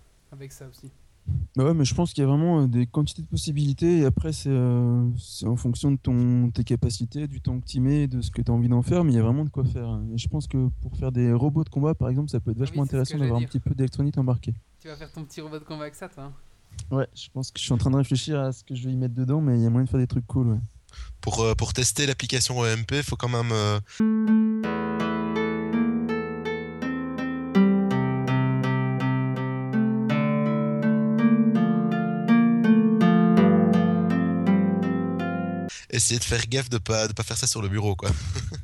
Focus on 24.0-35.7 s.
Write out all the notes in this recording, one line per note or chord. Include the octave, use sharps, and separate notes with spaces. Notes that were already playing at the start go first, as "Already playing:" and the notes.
Already playing: A3
A3
E2
E3
A4
A#3
A4
A4
C4
C4
G3
C3
C3
C3
C3
C3
A3
D3
E4
A3
A#3
F3
F4
A#3
A3
F3
G2
F3
C4
G3
C4
F4